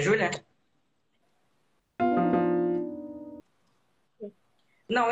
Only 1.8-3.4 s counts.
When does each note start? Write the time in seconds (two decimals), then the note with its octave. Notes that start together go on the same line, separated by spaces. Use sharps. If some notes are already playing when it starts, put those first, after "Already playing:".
2.00 B3 F4
2.11 D4
2.17 F3
2.23 D#4
2.33 F3 D4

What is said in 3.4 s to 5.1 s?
Não,